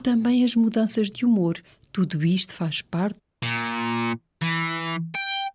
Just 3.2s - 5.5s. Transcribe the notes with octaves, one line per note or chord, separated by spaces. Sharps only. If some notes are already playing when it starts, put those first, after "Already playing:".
A#2
E3
G5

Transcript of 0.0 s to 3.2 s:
também as mudanças de humor. Tudo isto faz parte